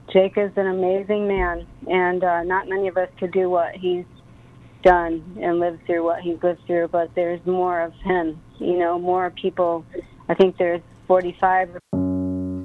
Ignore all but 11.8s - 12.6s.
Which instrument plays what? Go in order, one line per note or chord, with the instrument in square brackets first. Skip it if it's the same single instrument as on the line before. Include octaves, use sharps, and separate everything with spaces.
[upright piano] F#2